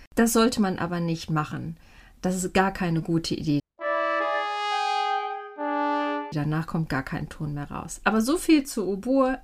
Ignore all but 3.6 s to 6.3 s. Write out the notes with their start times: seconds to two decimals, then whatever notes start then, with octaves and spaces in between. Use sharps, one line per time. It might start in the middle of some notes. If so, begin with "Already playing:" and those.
3.81 E4 D5
4.21 G#4
4.71 G5
5.59 D4 G#4